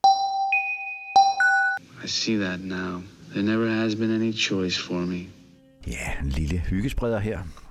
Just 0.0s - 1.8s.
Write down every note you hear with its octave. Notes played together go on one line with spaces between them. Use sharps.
G5
D#7
G5
F#6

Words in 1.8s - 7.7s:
I see that now. There never has been any choice for me. Ja, en lille hyggespreder her.